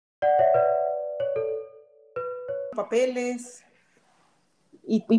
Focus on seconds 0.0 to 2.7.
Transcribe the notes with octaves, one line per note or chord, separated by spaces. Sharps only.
D5 F#5
C#5 E5
B4 D5
C#5
A4
B4
C#5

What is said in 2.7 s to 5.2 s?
papeles. Y, y,